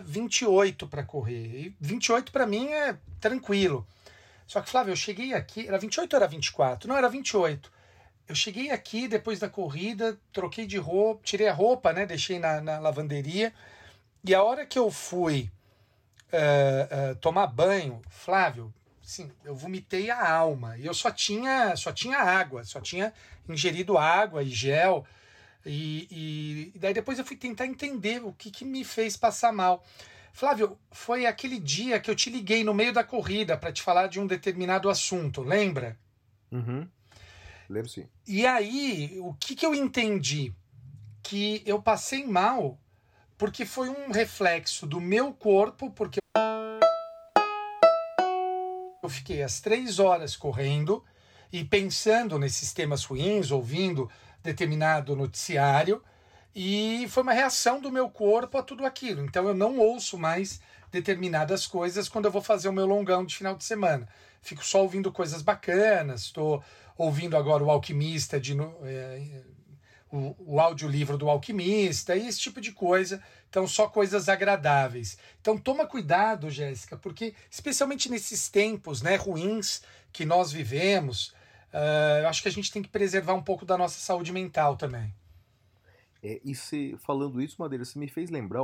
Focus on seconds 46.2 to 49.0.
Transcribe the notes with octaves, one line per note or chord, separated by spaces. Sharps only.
A3
E5
G#4
E5
F#4